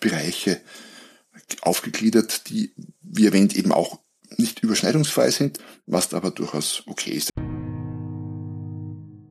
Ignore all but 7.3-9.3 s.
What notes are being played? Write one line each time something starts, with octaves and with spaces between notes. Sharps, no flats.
G#2 B2 D#3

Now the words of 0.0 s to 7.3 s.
Bereiche aufgegliedert, die, wie erwähnt, eben auch nicht überschneidungsfrei sind, was aber durchaus okay ist.